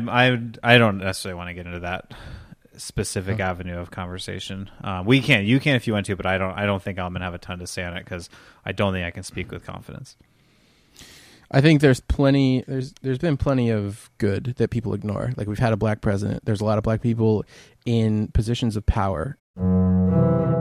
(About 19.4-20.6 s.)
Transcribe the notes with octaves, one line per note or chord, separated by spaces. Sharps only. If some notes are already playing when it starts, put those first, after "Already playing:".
F#2
C3 E3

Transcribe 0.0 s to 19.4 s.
I I don't necessarily want to get into that specific Oh. avenue of conversation. Um, we can you can if you want to, but I don't I don't think I'm gonna have a ton to say on it because I don't think I can speak with confidence. I think there's plenty. There's there's been plenty of good that people ignore. Like we've had a black president. There's a lot of black people in positions of power